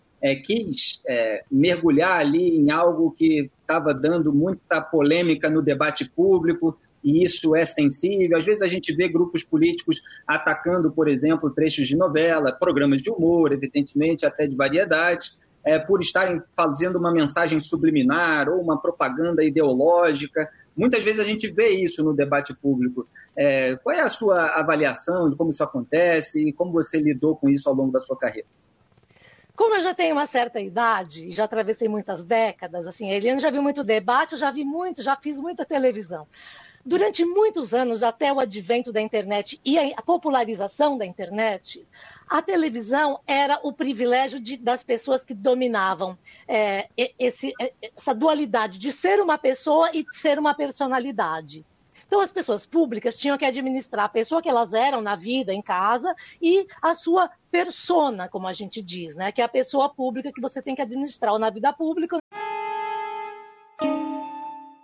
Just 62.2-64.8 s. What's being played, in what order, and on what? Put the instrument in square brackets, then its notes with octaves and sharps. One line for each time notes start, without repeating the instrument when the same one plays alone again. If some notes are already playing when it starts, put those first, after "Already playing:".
[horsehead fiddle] G#4 A4
[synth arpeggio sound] C#4 D#4 D#5 [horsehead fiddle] A5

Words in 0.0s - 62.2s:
é, quis é, mergulhar ali em algo que estava dando muita polêmica no debate público, e isso é sensível. Às vezes a gente vê grupos políticos atacando, por exemplo, trechos de novela, programas de humor, evidentemente, até de variedades, é, por estarem fazendo uma mensagem subliminar ou uma propaganda ideológica. Muitas vezes a gente vê isso no debate público. É, qual é a sua avaliação de como isso acontece e como você lidou com isso ao longo da sua carreira? Como eu já tenho uma certa idade, já atravessei muitas décadas, assim, a Eliane já viu muito debate, eu já vi muito, já fiz muita televisão. Durante muitos anos, até o advento da internet e a popularização da internet, a televisão era o privilégio de, das pessoas que dominavam é, esse, é, essa dualidade de ser uma pessoa e ser uma personalidade. Então, as pessoas públicas tinham que administrar a pessoa que elas eram na vida, em casa, e a sua persona, como a gente diz, né? Que é a pessoa pública que você tem que administrar, ou na vida pública ou